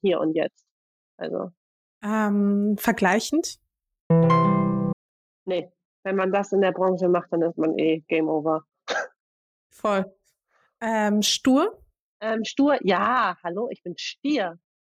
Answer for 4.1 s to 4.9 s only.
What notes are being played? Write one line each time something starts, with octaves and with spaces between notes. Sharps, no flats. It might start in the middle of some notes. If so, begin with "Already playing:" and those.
Already playing: E3
C3
C6
G3